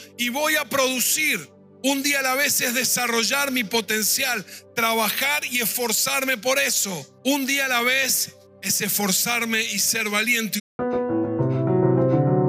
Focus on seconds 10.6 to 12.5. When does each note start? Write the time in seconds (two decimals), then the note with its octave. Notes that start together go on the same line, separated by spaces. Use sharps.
10.79 B3
10.93 B3
11.09 A2
11.24 A2
11.39 C3
11.53 E4
11.67 F#3
11.83 C3
11.97 C4
12.12 D3
12.27 F#3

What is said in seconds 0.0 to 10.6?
y voy a producir. Un día a la vez es desarrollar mi potencial, trabajar y esforzarme por eso. Un día a la vez es esforzarme y ser valiente.